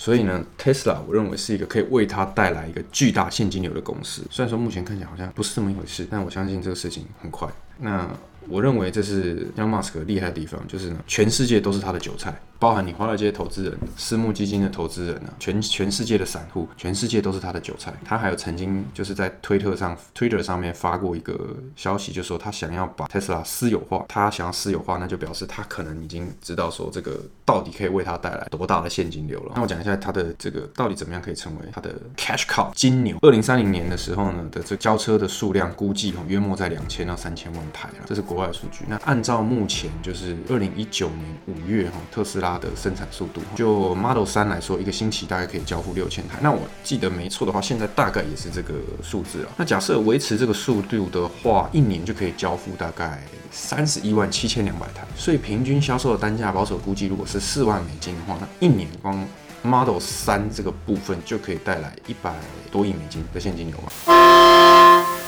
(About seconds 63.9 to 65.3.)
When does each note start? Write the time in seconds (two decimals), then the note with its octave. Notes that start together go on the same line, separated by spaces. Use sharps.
64.10 F3 E5 C6